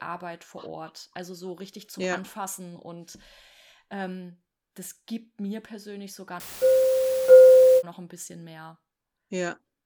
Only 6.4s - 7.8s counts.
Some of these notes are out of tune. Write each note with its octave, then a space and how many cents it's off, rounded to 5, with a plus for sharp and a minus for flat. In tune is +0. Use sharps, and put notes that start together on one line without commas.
C5 -5
C5 -25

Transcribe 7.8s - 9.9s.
noch ein bisschen mehr. Ja.